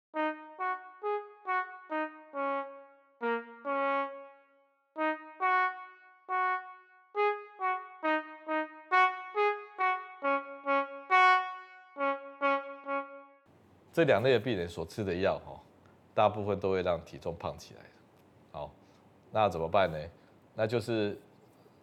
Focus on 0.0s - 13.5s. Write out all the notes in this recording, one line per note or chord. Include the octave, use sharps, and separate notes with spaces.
D#4
F#4
G#4
F#4
D#4
C#4
A#3
C#4
D#4
F#4
F#4
G#4
F#4
D#4
D#4
F#4
G#4
F#4
C#4
C#4
F#4
C#4
C#4
C#4